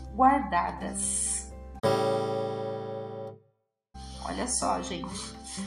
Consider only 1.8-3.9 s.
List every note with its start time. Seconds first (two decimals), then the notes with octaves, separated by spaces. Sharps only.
1.84 A2 C#3 G3